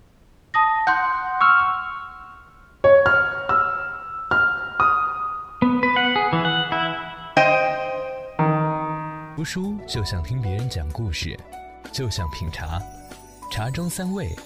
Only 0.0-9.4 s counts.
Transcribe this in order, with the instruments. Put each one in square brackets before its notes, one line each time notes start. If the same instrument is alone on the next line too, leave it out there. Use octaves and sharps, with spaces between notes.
[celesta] A5 D#6 A#6
[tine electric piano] F#5 [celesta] C6 F#6 G6
[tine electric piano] C#6 E6 F6
[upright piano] C#5
F6
E6
F6
D#6
[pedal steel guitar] B3
B4
F#5
G#4
E3
F#5
E4
[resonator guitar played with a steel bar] C5 D#5 G5
[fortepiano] D#3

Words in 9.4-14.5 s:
读书就像听别人讲故事，就像品茶，茶中三味，